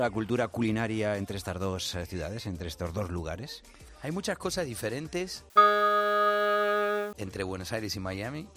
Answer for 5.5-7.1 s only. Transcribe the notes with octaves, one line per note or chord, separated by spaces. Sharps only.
G#3 D#6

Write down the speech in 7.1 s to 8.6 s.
entre Buenos Aires y Miami